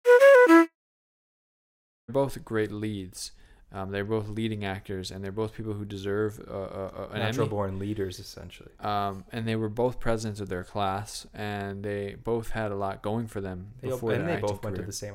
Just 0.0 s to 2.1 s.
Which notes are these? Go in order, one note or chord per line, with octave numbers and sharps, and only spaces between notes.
B4
C#5
B4
E4